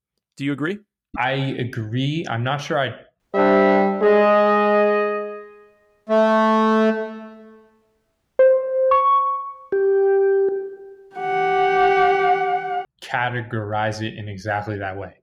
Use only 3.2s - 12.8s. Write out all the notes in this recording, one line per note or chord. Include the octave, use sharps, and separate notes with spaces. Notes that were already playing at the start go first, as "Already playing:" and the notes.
G3 D4 C5 E5
G#3 G#4 D#5
A3
C5
C#6
G4
G4 F#5